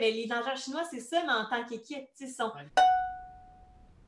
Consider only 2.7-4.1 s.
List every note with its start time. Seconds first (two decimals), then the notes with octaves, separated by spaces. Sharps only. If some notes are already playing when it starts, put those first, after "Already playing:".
2.77 F#5